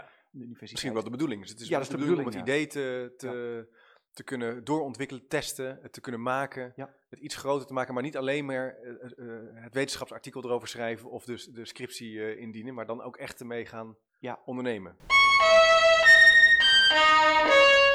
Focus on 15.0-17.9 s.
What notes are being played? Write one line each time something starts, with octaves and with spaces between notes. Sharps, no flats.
C#6
E5
A#6
G6
D#4
C#5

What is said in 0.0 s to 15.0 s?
De universiteit. Misschien wel de bedoeling. Dus het is Ja, dat is de de bedoeling om het idee te, te, te kunnen doorontwikkelen, testen, het te kunnen maken, Ja. het iets groter te maken, maar niet alleen maar eh, eh, het wetenschapsartikel erover schrijven of dus de scriptie eh, indienen, maar dan ook echt ermee gaan Ja. ondernemen.